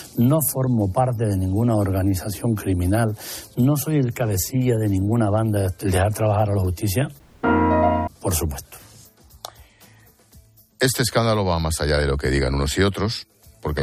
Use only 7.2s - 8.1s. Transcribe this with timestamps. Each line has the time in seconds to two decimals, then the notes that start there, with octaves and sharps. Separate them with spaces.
7.43 F2 D#3 A#3 F6
7.71 D#5
7.83 F5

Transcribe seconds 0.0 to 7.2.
no formo parte de ninguna organización criminal, no soy el cabecilla de ninguna banda de dejar trabajar a la justicia,